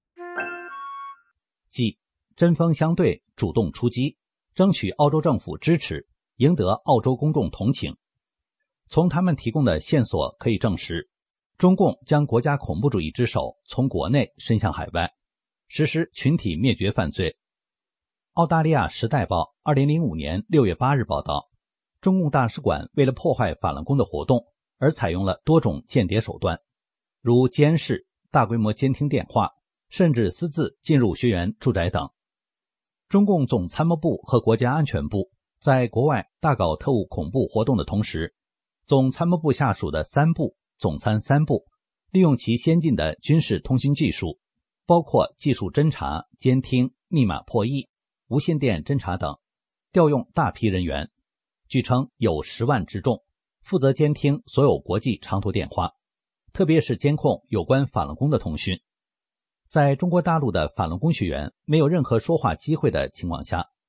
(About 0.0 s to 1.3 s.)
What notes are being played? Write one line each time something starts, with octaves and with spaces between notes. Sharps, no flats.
F4
F6 G6 E7
C#6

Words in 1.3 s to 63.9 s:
即针锋相对、主动出击，争取澳洲政府支持，赢得澳洲公众同情。从他们提供的线索可以证实，中共将国家恐怖主义之手从国内伸向海外，实施群体灭绝犯罪。澳大利亚《时代报》二零零五年六月八日报道，中共大使馆为了破坏法轮功的活动。而采用了多种间谍手段，如监视、大规模监听电话，甚至私自进入学员住宅等。中共总参谋部和国家安全部在国外大搞特务恐怖活动的同时，总参谋部下属的三部总参三部利用其先进的军事通讯技术，包括技术侦察、监听、密码破译、无线电侦察等，调用大批人员，据称有十万之众。负责监听所有国际长途电话，特别是监控有关法轮功的通讯。在中国大陆的法轮功学员没有任何说话机会的情况下，